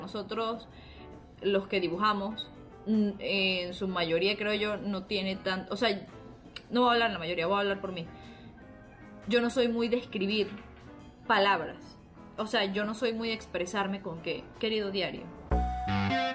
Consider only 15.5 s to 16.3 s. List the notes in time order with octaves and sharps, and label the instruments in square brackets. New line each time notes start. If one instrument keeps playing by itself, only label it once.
[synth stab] B1 [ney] F#5
[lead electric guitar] G2
[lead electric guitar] C4 [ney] F5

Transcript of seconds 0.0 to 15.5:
Nosotros, los que dibujamos, mm, en su mayoría creo yo, no tiene tanto, o sea, no voy a hablar la mayoría, voy a hablar por mí. Yo no soy muy de escribir palabras. O sea, yo no soy muy de expresarme con que, querido diario.